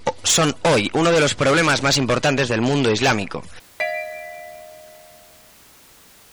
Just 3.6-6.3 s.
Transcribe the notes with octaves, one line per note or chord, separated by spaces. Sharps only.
D#5 F5 B6 D7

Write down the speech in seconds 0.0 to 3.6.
son hoy uno de los problemas más importantes del mundo islámico.